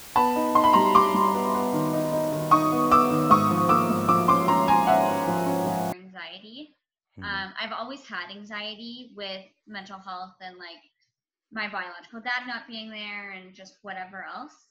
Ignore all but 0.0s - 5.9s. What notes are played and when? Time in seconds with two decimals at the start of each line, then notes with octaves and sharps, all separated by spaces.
0.16 B3 A5 B5
0.36 D#4
0.55 D#4 C6
0.64 B5
0.73 G3 A#5 C6
0.94 G3 C6 D6
1.14 G3
1.34 B3
1.54 B3
1.73 D#3
1.93 D#4
2.12 D#4
2.32 D#3
2.51 D#4 C#6 D#6
2.72 B3
2.91 B3 D6 E6
3.10 D#3
3.30 G#2 C#6 D#6
3.51 F3
3.69 A#3 D6 E6
3.90 G#2
4.08 F3 D6 E6
4.28 C#4 C6 D6
4.48 C#4 A#5 C6
4.67 C#4 G#5 A#5
4.87 C#4 E5 F#5
5.07 C#4
5.27 F3
5.46 C#4
5.66 F3